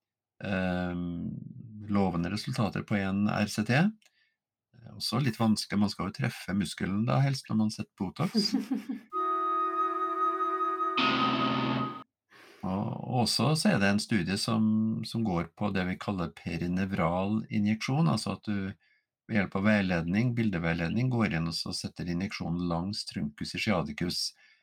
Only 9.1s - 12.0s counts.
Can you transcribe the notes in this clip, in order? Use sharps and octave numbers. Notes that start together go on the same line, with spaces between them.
E4 F#4 D#6
D2 C3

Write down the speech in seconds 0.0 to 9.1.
Eh, lovende resultater på en RCT. Eh, Også litt vanskelig, man skal jo treffe muskelen da, helst når man setter Botox.